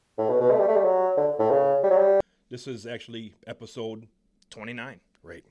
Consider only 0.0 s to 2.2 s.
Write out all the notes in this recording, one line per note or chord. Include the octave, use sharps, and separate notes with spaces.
A2
B2
B2
A3
G3
A3
G3
F#3
D3
A2
C#3
G3
F#3
G3